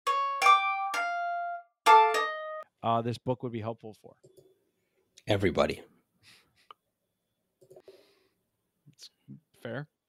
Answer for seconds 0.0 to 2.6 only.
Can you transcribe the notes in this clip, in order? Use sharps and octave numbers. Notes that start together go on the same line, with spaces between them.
C#5
G5 D6
F5
A4 F5 A5 D6
D#5